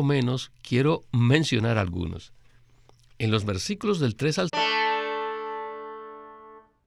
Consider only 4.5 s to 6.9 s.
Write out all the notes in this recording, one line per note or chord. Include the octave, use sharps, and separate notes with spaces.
A3 D4